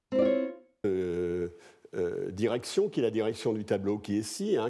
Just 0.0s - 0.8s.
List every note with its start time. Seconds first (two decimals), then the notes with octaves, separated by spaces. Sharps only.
0.12 C4
0.15 E4
0.19 D5
0.22 F4
0.25 C#5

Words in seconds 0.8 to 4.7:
euh, direction, qui est la direction du tableau qui est ici, un